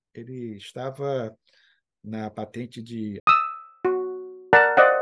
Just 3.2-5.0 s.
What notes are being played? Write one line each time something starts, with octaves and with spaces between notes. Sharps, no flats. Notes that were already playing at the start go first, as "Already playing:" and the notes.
D#6 E6
F#4
A#4 D5 F#5 A5 A#5
C5 D5 D#5 F5 F#5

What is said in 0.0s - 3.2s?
Ele estava na patente de